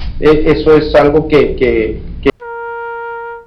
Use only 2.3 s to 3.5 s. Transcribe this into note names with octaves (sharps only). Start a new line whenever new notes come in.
A#4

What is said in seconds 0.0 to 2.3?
e, eso es algo que, que,